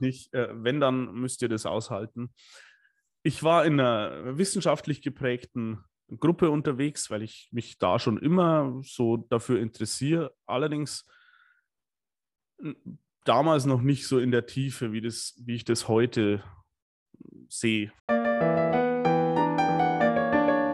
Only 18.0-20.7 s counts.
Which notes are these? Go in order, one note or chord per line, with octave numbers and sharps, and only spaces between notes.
A#3 D5
D5
E3 E5
E5
B3 F#5
E3 G5
D4 A#5
G5
E3
F#5
A#3 D5
C#5
D4 D5
C#5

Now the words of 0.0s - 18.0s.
nicht. Äh, wenn, dann müsst ihr das aushalten. Ich war in einer wissenschaftlich geprägten Gruppe unterwegs, weil ich mich da schon immer so dafür interessiere. Allerdings damals noch nicht so in der Tiefe, wie, das, wie ich das heute sehe,